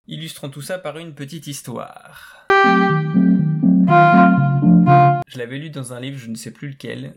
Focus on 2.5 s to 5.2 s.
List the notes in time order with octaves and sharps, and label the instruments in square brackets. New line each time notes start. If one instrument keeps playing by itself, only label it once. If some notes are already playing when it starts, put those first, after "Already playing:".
Already playing: [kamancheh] G4
[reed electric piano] F#3 A3 C4
D#3
F#3 A3 C4
D#3
F#3 A3 C4
[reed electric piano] D#3 [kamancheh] F4
[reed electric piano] F#3 A3 C4
C#3
F3 A3 D4
[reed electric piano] C#3 [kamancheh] F4